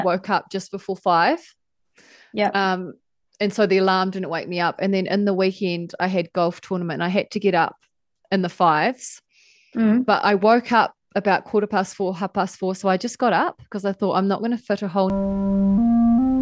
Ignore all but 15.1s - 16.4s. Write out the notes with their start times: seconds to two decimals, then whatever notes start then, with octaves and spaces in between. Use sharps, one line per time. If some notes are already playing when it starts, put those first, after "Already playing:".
Already playing: G3
15.78 A#3
16.18 C4